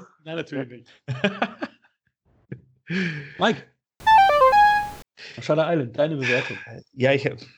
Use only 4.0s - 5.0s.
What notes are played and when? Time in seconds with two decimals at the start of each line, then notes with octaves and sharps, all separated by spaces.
4.07 A5
4.18 G5
4.29 D5
4.41 C5
4.52 G#5